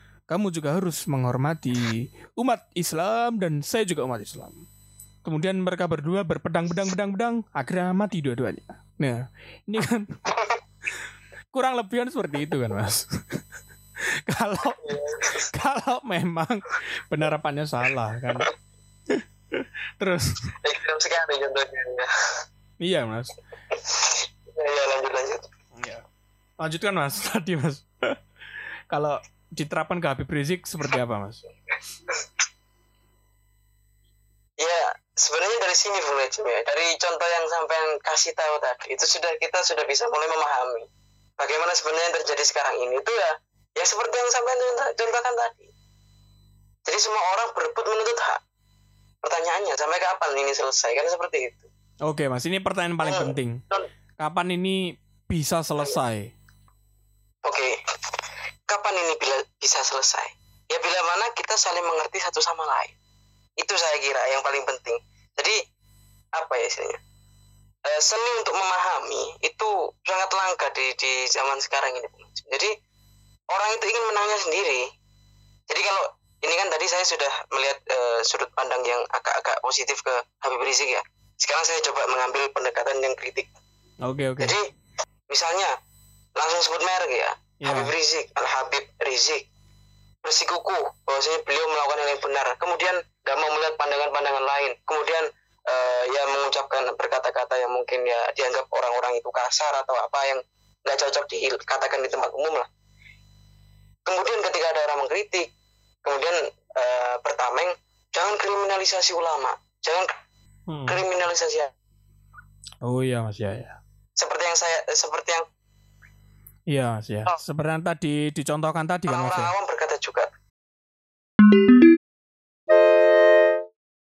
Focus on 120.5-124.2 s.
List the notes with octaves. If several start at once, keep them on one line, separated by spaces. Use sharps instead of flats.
G#3
G4
B3
E4
F4 A4 C5 D#5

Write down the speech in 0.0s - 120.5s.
Kamu juga harus menghormati umat Islam dan saya juga umat Islam." Kemudian mereka berdua berpedang pedang pedang pedang akhirnya mati dua-duanya. Nah, ini kan kurang lebih seperti itu kan mas kalau kalau memang penerapannya salah kan. Terus. Sekali contohnya iya mas. Iya lanjut lanjut. Iya. Lanjutkan mas tadi mas. Kalau diterapkan ke Habib Rizik seperti apa mas? Ya sebenarnya dari sini Bung ya. Dari contoh yang sampai kasih tahu tadi itu sudah kita sudah bisa mulai memahami bagaimana sebenarnya yang terjadi sekarang ini. Itu ya ya seperti yang sampai contohkan tadi. Jadi semua orang berebut menuntut hak. Pertanyaannya sampai kapan ini selesai? Kan seperti itu. Oke mas ini pertanyaan paling hmm. penting. Kapan ini bisa selesai? Oke. Kapan ini bila bisa selesai? Ya bila mana kita saling mengerti satu sama lain. Itu saya kira yang paling penting. Jadi apa ya istilahnya? Eh, seni untuk memahami itu sangat langka di di zaman sekarang ini jadi orang itu ingin menanya sendiri. Jadi kalau ini kan tadi saya sudah melihat eh, sudut pandang yang agak-agak positif ke Habib Rizik ya. Sekarang saya coba mengambil pendekatan yang kritik. Oke okay, oke. Okay. jadi misalnya langsung sebut merek ya. Yeah. Habib Rizik Al Habib Rizik. Bersikukuh bahwasanya beliau melakukan hal yang benar. Kemudian gak mau melihat pandangan-pandangan lain. Kemudian uh, ya mengucapkan berkata-kata yang mungkin ya dianggap orang-orang itu kasar atau apa yang nggak cocok dikatakan di tempat umum lah. Kemudian ketika ada orang mengkritik, kemudian uh, pertameng jangan kriminalisasi ulama, jangan hmm. kriminalisasi. Oh iya mas ya ya. Seperti yang saya seperti yang Iya mas ya. Oh. Seperti yang tadi dicontohkan tadi kan mas ya. Orang awam berkata juga.